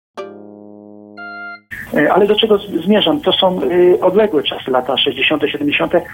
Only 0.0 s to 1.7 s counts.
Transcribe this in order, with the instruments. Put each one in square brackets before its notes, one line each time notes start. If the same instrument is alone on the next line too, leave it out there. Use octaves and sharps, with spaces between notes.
[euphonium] G#2 [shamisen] F3 G4 D5
[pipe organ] F5 F6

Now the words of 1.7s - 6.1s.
E, Ale do czego zmierzam? To są y, odległe czasy, lata 60., 70.,